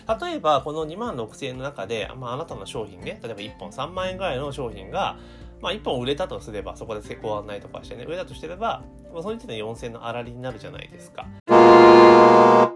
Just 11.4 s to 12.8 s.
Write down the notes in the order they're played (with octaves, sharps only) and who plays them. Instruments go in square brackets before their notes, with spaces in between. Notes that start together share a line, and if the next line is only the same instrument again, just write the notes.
[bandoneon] B2 G#3 A#3 [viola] F4 C6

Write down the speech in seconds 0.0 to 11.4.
例えば、この2万6000円の中で、まあ、あなたの商品ね、例えば1本3万円ぐらいの商品が、まあ、1本売れたとすれば、そこでご案内とかしてね、売れたとしてれば、まあ、その時点で4000の粗利になるじゃないですか。